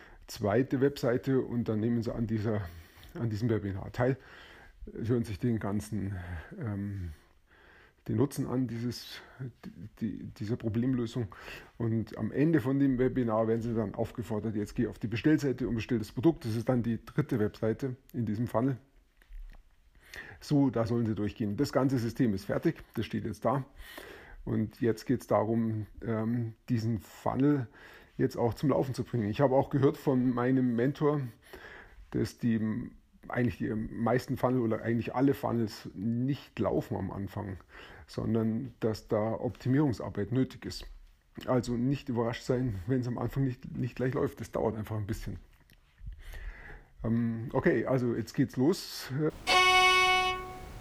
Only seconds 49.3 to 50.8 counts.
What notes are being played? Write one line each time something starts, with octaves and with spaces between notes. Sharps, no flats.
F#4 F#5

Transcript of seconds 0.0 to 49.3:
zweite Webseite und dann nehmen sie an, dieser, an diesem Webinar teil, hören sich den ganzen ähm, den Nutzen an dieses, die, dieser Problemlösung. Und am Ende von dem Webinar werden Sie dann aufgefordert, jetzt geh auf die Bestellseite und bestell das Produkt. Das ist dann die dritte Webseite in diesem Funnel. So, da sollen Sie durchgehen. Das ganze System ist fertig, das steht jetzt da. Und jetzt geht es darum, ähm, diesen Funnel jetzt auch zum Laufen zu bringen. Ich habe auch gehört von meinem Mentor, dass die eigentlich die meisten Funnel oder eigentlich alle Funnels nicht laufen am Anfang, sondern dass da Optimierungsarbeit nötig ist. Also nicht überrascht sein, wenn es am Anfang nicht, nicht gleich läuft. Das dauert einfach ein bisschen. Ähm, okay, also jetzt geht's los.